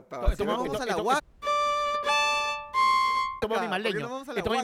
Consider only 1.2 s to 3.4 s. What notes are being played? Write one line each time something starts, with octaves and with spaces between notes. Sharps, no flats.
D5
D5 A5
C6 C#6